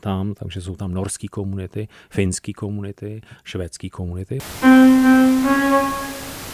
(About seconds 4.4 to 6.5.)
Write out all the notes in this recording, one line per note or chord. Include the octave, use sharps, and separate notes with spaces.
C4
C4
C#4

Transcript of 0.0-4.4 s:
tam, takže jsou tam norský komunity, finský komunity, švédský komunity